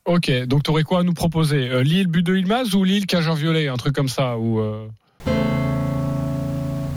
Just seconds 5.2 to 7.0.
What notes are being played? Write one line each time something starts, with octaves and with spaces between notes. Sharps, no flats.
E2 C#3 A3 C5